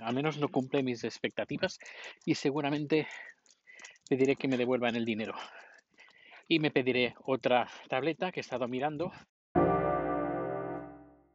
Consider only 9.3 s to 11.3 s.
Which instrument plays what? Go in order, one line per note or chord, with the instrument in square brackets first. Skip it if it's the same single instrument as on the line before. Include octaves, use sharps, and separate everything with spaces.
[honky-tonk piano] C2 D#3 F3 D4 G4 D6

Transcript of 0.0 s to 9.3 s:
al menos no cumple mis expectativas y seguramente pediré que me devuelvan el dinero. Y me pediré otra tableta que he estado mirando